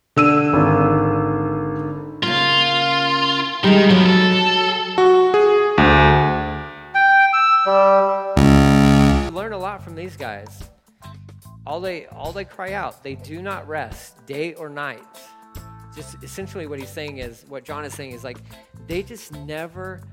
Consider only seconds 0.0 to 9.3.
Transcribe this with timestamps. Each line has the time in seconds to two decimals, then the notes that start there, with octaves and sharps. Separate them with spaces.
0.16 D3 E6 D#7
0.53 G#1
2.23 C#3 A#3 F4
3.64 D#3 G3 G#3 D#4
3.90 F3 F#3 B3 F#4
4.06 A4
4.98 F#4
5.34 G#4
5.78 D2
6.95 G5
7.33 E6
7.66 G3
8.37 C#2